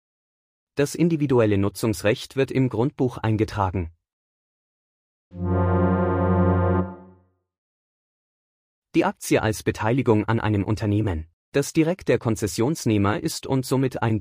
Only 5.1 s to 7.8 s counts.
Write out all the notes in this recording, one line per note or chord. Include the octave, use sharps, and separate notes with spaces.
F#2 F3